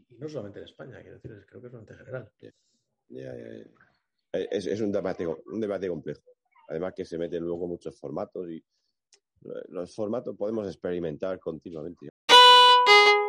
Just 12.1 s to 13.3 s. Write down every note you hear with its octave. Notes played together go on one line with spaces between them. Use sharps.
B4
G#4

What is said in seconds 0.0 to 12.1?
Y, no solamente en España, quiero decir, creo que es bastante general. Es, es, un, debate, un debate complejo. Además que se meten luego muchos formatos y los formatos podemos experimentar continuamente.